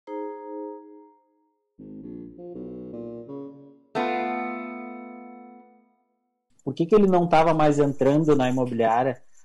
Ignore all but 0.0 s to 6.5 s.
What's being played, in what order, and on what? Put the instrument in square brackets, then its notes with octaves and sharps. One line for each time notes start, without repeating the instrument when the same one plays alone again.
[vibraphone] D#4 G#4 C5 A#5
[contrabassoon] G#1
A#1
F3
B1
A#2
C#3
[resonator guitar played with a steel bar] A3 B3 F4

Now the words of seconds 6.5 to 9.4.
por que, que ele não estava mais entrando na imobiliária